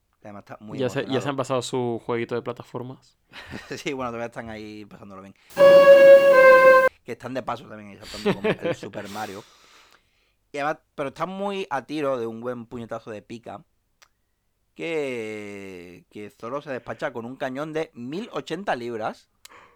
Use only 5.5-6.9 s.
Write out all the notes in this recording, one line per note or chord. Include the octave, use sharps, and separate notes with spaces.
C#5
C#5
C5